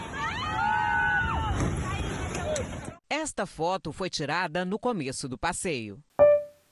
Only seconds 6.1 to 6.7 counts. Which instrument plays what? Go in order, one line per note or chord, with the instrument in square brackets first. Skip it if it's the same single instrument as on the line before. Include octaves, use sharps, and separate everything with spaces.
[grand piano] D5